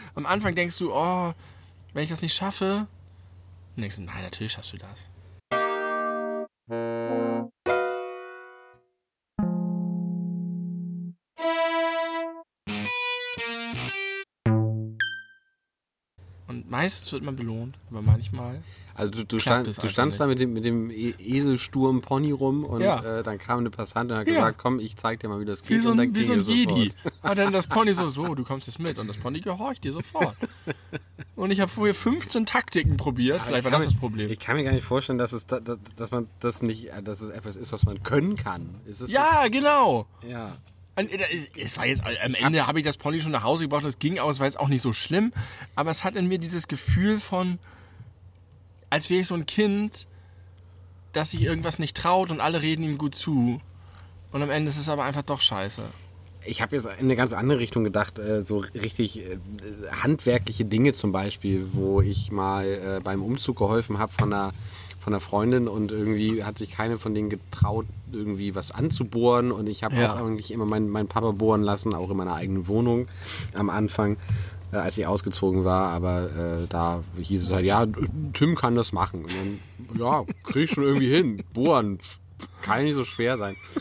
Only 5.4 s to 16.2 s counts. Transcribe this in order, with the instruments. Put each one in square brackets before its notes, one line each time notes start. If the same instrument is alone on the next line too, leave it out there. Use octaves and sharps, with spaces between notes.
[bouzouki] A#3 D#4 G4
[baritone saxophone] A#2
[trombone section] A#3 C4
[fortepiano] F#4 B4 D#5 F5
[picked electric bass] F3 G#3
[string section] E4
[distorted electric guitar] G#2
B4
A#3
B1
G4
[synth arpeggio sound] A2
G6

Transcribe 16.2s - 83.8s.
Und meistens wird man belohnt, aber manchmal. Also du, du, stand, standst nicht. da mit dem, mit dem E- Eselsturm Pony rum und Ja. äh, dann kam eine Passantin und hat Ja. gesagt, komm, ich zeig dir mal, wie das geht. Wie so und ein, dann wie so ein Jedi. Hat dann das Pony so, so, du kommst jetzt mit. Und das Pony gehorcht dir sofort. Und ich habe vorher 15 Taktiken probiert. Vielleicht war das das mir- Problem. Ich kann mir gar nicht vorstellen, dass es, da, dass, dass man das nicht, äh, dass es etwas ist, was man können kann. Ist es Ja, genau. ja. Äh, Es war jetzt am Ende habe ich das Pony schon nach Hause gebracht, das ging aus, war jetzt auch nicht so schlimm, aber es hat in mir dieses Gefühl von, als wäre ich so ein Kind, das sich irgendwas nicht traut und alle reden ihm gut zu. Und am Ende ist es aber einfach doch scheiße. Ich habe jetzt in eine ganz andere Richtung gedacht, äh, so richtig äh, handwerkliche Dinge zum Beispiel, wo ich mal äh, beim Umzug geholfen habe von einer, von einer Freundin und irgendwie hat sich keine von denen getraut, irgendwie was anzubohren. Und ich habe Ja. auch eigentlich immer meinen meinen Papa bohren lassen, auch in meiner eigenen Wohnung am Anfang, äh, als ich ausgezogen war, aber äh, da hieß es halt, ja, Tim kann das machen. Und dann, ja, krieg ich schon irgendwie hin, bohren, kann nicht so schwer sein.